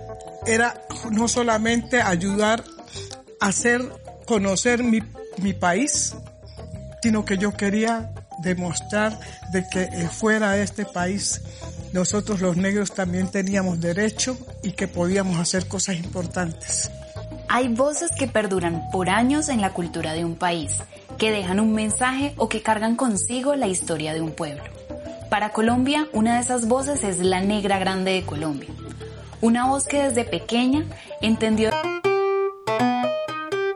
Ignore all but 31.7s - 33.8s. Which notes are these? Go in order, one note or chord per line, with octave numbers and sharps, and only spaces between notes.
D#4
F4
G4
A3
B3
D#5
D#4
G4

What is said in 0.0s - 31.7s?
era no solamente ayudar a hacer conocer mi, mi país, sino que yo quería demostrar que fuera de este país nosotros los negros también teníamos derecho y que podíamos hacer cosas importantes. Hay voces que perduran por años en la cultura de un país, que dejan un mensaje o que cargan consigo la historia de un pueblo. Para Colombia, una de esas voces es la Negra Grande de Colombia. Una voz que desde pequeña entendió